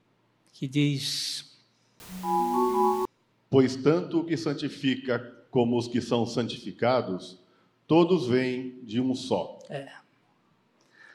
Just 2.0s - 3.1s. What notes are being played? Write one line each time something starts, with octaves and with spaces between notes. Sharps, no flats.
F#3
F4 G#5 B5
B3
F#4 A5 C#6
A3
G#5 B5
F#4 A5 C#6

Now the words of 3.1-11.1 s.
Pois tanto o que santifica como os que são santificados, todos vêm de um só. É.